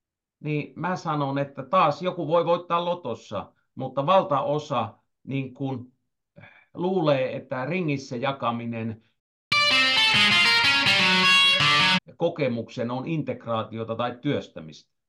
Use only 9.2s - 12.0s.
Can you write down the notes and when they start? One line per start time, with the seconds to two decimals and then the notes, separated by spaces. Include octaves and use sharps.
9.52 D5
9.71 C4
9.97 A4
10.16 G#3
10.32 F4
10.46 A#4
10.65 C#4
10.87 G3
10.99 F#3
11.23 C#5
11.60 D3
11.80 F#3